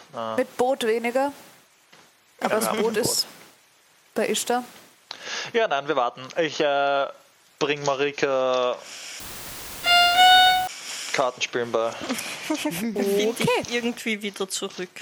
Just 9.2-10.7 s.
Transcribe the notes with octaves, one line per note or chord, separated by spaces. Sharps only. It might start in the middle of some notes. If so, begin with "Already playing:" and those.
F5
F#5